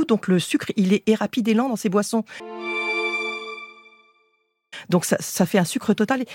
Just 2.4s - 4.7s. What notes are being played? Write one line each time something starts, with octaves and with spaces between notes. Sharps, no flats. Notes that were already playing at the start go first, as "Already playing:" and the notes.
Already playing: A3 F4 A4
D6